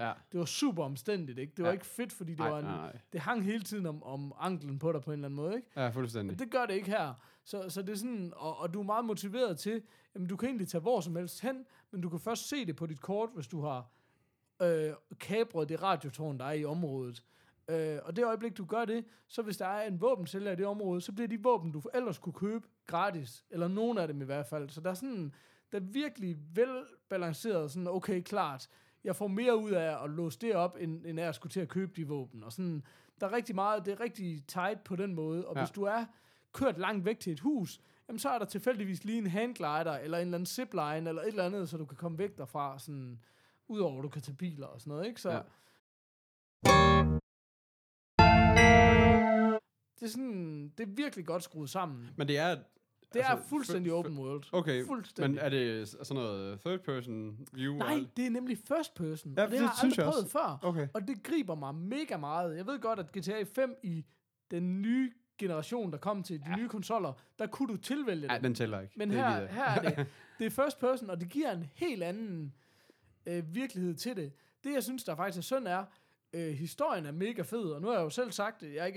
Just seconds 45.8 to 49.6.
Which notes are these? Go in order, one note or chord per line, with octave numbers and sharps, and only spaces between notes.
D#2 D#3 G3 C#5
G#1 F2 E3 A3 F5 A5
A#3 F5 B6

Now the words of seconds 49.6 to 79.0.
Ja. det er sådan, det er virkelig godt skruet sammen. Men det er... Det er altså, fuldstændig f- f- open world. Okay, fuldstændig. men er det sådan noget third person view? Nej, det er nemlig first person. Ja, og det, det har jeg aldrig prøvet før. Okay. Og det griber mig mega meget. Jeg ved godt, at GTA 5 i den nye generation, der kom til de ja. nye konsoller, der kunne du tilvælge Nej, det. den tæller ikke. Men Det her, her er det, det er first person, og det giver en helt anden øh, virkelighed til det. Det, jeg synes, der faktisk er synd er, Øh, historien er mega fed, og nu har jeg jo selv sagt, at jeg ikke